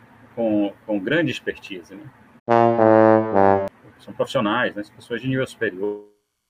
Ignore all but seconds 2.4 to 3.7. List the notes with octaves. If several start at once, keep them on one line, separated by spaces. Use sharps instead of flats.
A#2
A2
G2